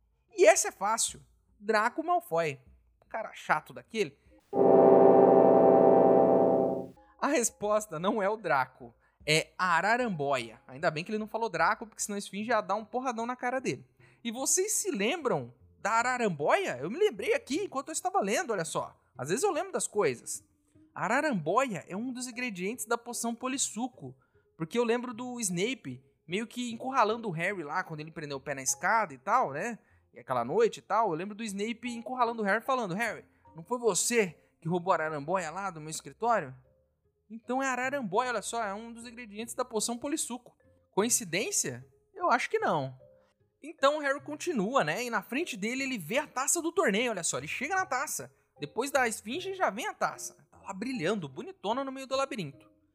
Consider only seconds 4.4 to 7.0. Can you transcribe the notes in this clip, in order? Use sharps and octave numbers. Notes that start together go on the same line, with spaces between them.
E2 G2 C3 F#3 G4 A4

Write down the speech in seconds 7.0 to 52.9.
A resposta não é o Draco, é a Araramboia. Ainda bem que ele não falou Draco, porque senão a Esfinge ia dar um porradão na cara dele. E vocês se lembram da Araramboia? Eu me lembrei aqui enquanto eu estava lendo, olha só. Às vezes eu lembro das coisas. A Araramboia é um dos ingredientes da poção Polissuco, porque eu lembro do Snape meio que encurralando o Harry lá quando ele prendeu o pé na escada e tal, né? E aquela noite e tal. Eu lembro do Snape encurralando o Harry falando: Harry, não foi você que roubou a araramboia lá do meu escritório? Então é araramboia, olha só, é um dos ingredientes da poção polissuco. Coincidência? Eu acho que não. Então o Harry continua, né? E na frente dele ele vê a taça do torneio, olha só, ele chega na taça. Depois da esfinge já vem a taça. Tá lá brilhando, bonitona no meio do labirinto.